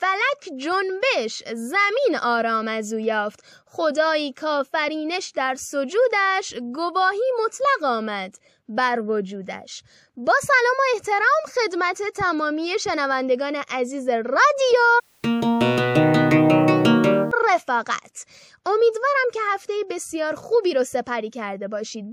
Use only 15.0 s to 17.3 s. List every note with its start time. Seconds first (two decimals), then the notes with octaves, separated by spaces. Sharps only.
15.24 A#3
15.42 A#3
15.61 B2
15.78 B3
15.95 D#3
16.14 B3
16.31 D#3
16.50 F#3
16.68 F#4
16.85 A#3
17.04 G3